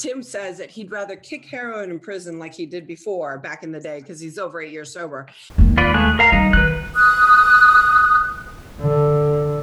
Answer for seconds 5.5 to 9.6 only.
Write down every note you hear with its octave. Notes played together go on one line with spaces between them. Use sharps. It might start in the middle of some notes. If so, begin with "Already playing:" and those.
D#2 G#3
F4 B4 D5
A3 G#4 F#6
A#4 F5 A#5
G3 D#4
D#3 B4 F#6
D#6 F#6
D3